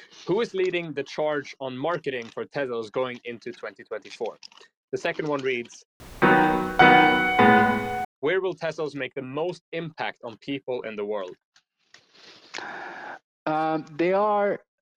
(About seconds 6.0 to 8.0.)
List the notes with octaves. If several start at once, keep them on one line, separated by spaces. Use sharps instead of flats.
D#3 F#3 B3
D#3 F#3 B3 F#5
A2 G#3 B3